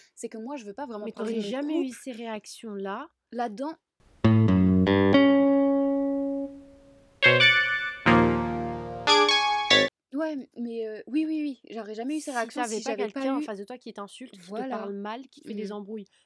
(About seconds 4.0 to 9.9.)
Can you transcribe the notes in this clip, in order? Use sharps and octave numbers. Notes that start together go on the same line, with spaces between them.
A2
F#2
G2
C#4
B2 C5 C#5
D6 F#6 A6 C#7
D#2 A#2 F3 A#3
D4 G#4 D6 G#6 D7
G#5 C#6
G#1 C#5 A6 B6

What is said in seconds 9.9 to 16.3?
Ouais, mais euh, oui, oui, oui, j'aurais jamais eu ces si réactions t'avais si pas j'avais quelqu'un pas en eu. face de toi qui t'insulte, qui te Voilà. parle mal, qui te fait des Mhm. embrouilles